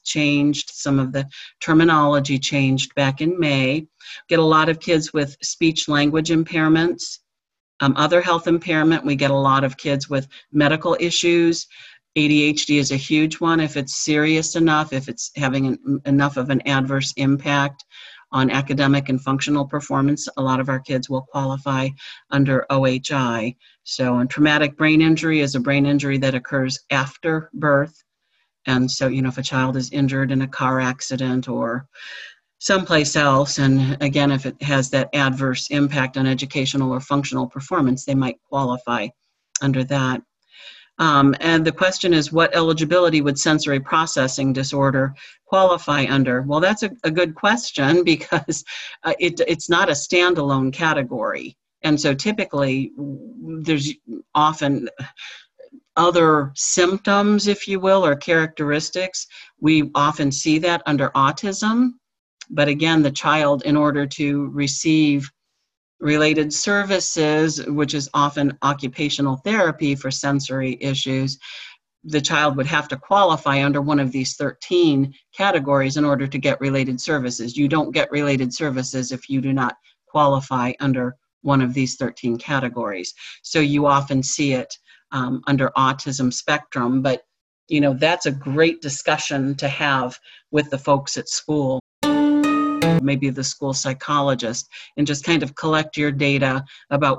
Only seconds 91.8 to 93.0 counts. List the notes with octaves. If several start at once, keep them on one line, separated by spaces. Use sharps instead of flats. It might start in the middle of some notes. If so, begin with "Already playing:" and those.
D4
D#5
E3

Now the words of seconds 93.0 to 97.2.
maybe the school psychologist and just kind of collect your data about